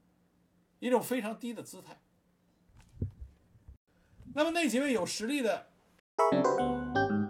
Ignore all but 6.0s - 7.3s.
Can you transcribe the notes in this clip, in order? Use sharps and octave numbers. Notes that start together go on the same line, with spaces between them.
G#4 A#4 E5 B5 C#6
C#3 F#3 C4 D4
F#4 G4 B4 C5
D2 B3 F#5
G#1 C#4 G4 G6
G#2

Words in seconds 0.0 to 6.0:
一种非常低的姿态。那么那几位有实力的